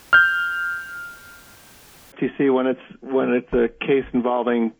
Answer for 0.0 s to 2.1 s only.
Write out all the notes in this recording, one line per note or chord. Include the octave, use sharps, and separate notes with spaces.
F6 G6